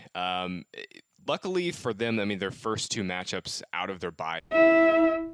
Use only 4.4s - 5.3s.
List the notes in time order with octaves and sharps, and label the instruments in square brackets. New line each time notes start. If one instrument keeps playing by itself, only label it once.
[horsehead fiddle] E4 E5